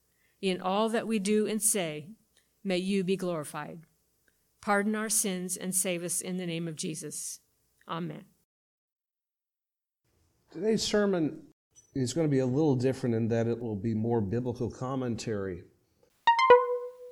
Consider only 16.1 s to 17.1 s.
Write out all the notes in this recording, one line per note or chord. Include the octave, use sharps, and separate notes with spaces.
A#5
C6
B4